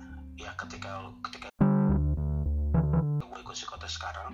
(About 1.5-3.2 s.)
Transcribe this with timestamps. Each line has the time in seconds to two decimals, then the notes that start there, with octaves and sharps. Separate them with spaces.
1.60 D3 G3
1.89 D2
2.17 D2
2.46 D2
2.74 D3 E3
2.93 E3